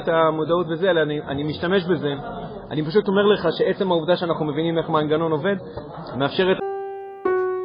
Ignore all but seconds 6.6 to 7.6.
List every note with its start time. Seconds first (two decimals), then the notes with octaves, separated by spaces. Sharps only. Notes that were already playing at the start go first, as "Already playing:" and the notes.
Already playing: G4
7.25 F#4